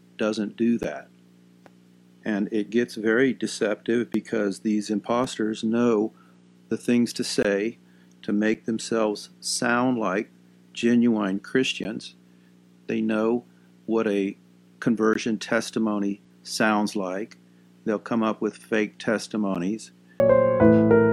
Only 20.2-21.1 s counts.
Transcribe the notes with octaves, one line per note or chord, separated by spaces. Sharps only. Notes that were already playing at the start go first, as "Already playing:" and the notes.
Already playing: A#2 F#3 C#5 D5
C5
A2 E3 B4
A#4